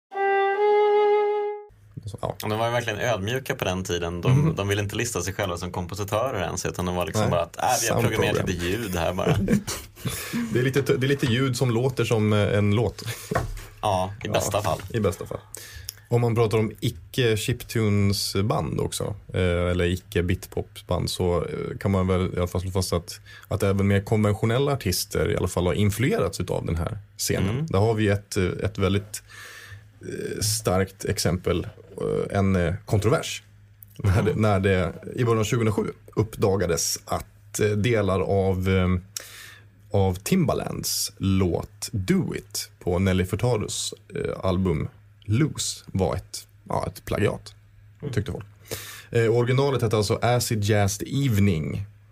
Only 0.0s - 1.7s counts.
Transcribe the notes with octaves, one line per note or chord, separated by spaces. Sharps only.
G4
G#4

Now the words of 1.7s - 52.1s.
ja. De var ju verkligen ödmjuka på den tiden. De, de ville inte lista sig själva som kompositörer ens utan de var liksom Nej. bara att äh, vi har Sound programmerat program. lite ljud här bara. Det, är lite, det är lite ljud som låter som eh, en låt. Ja, i bästa Ja, fall. I bästa fall. Om man pratar om icke chiptunes-band också, eh, eller icke bitpop-band, så eh, kan man väl i alla fall slå fast att, att även mer konventionella artister i alla fall har influerats av den här scenen. Mm. Där har vi ett, ett väldigt starkt exempel, eh, en eh, kontrovers. När, det, när det i början av 2007 uppdagades att eh, delar av eh, av Timbalands låt Do It på Nelly Furtados eh, album Loose var ett, ja, ett plagiat, tyckte folk. Eh, originalet hette alltså Acid Jazz Evening